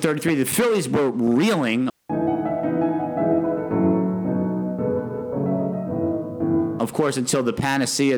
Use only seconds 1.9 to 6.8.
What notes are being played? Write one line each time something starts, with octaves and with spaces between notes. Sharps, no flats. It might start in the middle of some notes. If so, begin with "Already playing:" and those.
E3 A3 D#4 G#5
F#5
E5
E3 B3 D#4 D#5
G#5
F#5
E3 G#3 D#4 E5
D#5
B4
A4
A2 F#3 C#4 A4
B2 F#3 B3 D#4
B2 G#3 B3 A4
B4
A4
C#3 F#3 A3 C#5
E5
D#5
D#5
A2 E3 B3 D#4
A2 E3 B3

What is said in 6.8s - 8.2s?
of course, until the panacea